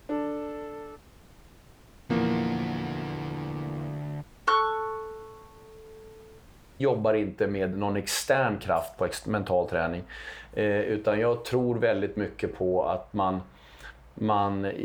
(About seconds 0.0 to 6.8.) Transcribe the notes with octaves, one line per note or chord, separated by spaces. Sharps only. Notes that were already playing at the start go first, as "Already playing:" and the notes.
D4 A4
E2 A#2 D3 F3 A#3 F#4
A4 C#6 F#6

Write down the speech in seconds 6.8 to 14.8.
jobbar inte med någon extern kraft på mental träning. Eh, utan jag tror väldigt mycket på att man man,